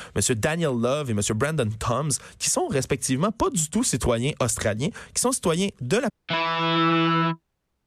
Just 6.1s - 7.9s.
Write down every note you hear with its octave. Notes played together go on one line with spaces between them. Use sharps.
E3 E4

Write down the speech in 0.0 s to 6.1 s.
M. Daniel Love et M. Brandon Toms, qui sont respectivement pas du tout citoyens australiens, qui sont citoyens de la